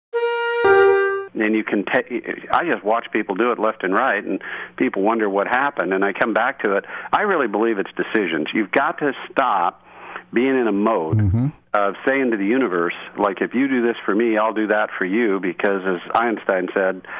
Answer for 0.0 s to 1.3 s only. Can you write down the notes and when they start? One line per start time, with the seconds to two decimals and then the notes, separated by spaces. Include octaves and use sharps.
0.13 A#4
0.64 G4